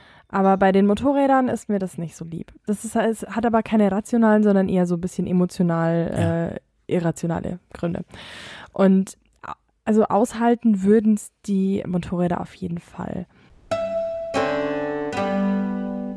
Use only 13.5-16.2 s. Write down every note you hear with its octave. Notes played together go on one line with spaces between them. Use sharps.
E5
D3 C4 C#4
G3 B3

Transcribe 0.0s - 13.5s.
Aber bei den Motorrädern ist mir das nicht so lieb. Das ist, es hat aber keine rationalen, sondern eher so ein bisschen emotional, Ja. äh, irrationale Gründe. Und also aushalten würden es die Motorräder auf jeden Fall.